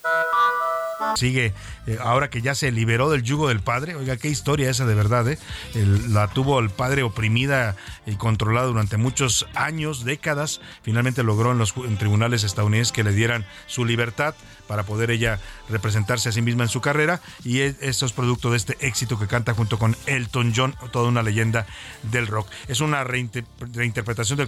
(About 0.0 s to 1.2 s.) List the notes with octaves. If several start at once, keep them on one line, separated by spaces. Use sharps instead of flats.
B4 E5
B4 B5 D6
E5
A3 D4 A4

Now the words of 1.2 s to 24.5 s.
sigue, eh, ahora que ya se liberó del yugo del padre. Oiga, qué historia esa de verdad, ¿eh? la tuvo el padre oprimida y controlada durante muchos años, décadas. Finalmente logró en los tribunales estadounidenses que le dieran su libertad para poder ella representarse a sí misma en su carrera y esto es producto de este éxito que canta junto con Elton John, toda una leyenda del rock. Es una reinterpretación del